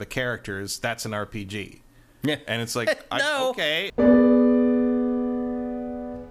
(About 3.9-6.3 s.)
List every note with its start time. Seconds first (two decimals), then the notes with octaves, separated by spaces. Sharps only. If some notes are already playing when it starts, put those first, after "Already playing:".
3.98 B3 G#4 D5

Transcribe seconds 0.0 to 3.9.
the characters, that's an RPG. Yeah. And it's like, I- no, okay.